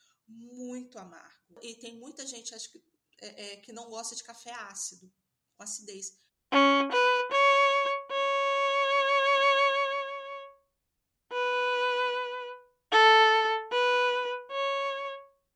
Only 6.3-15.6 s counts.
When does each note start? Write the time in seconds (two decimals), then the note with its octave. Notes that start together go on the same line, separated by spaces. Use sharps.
6.52 C#4
6.92 B4
7.32 C#5
8.12 C#5
11.32 B4
12.92 A4
13.72 B4
14.51 C#5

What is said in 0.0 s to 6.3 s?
muito amargo. E tem muita gente acho que, é, é, que não gosta de café ácido, com acidez.